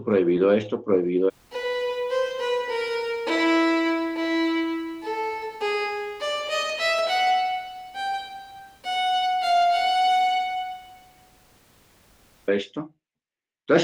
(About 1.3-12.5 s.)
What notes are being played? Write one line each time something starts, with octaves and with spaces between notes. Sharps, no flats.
B4
C5
B4
A#4
E4
E4
A4
G#4
D5
D#5
E5
F#5
G5
F#5
F5
F#5